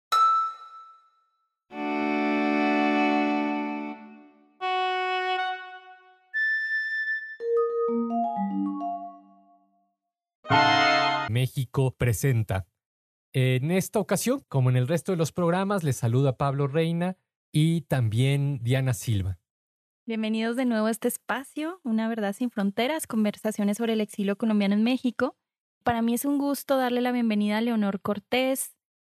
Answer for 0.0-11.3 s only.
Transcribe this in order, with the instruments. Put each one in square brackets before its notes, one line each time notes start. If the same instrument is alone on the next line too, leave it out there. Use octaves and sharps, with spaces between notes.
[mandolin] E6
[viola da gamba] A3 D4 F#4
[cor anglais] F#4
F#5
[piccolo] A6
[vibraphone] A#4
D#6
A#4
A#3
F5
G#5
G3
D4
C#6
F5
[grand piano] C#3 A5 [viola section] D#4 D#5 [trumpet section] A4 F#5 C6 [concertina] F5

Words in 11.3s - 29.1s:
México, presenta. En esta ocasión, como en el resto de los programas, les saluda Pablo Reina y también Diana Silva. Bienvenidos de nuevo a este espacio, Una Verdad sin Fronteras, conversaciones sobre el exilio colombiano en México. Para mí es un gusto darle la bienvenida a Leonor Cortés,